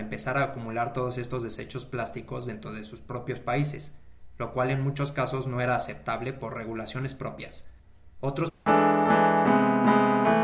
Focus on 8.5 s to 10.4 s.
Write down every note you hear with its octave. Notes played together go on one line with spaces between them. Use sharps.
E3 G#3 D4 A4
E3 G#3 D4 A4
C3 G#3 B3
C3 G#3 B3
E3 A3